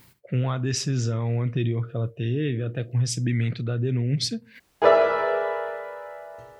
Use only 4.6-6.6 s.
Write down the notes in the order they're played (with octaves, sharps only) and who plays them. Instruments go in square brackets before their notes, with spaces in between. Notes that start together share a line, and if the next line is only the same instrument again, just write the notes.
[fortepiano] G#4 A#4 B4 D5 E5